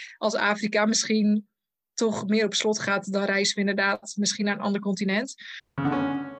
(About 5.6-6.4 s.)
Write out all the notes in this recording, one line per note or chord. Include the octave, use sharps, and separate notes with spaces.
C#3
D3
C#4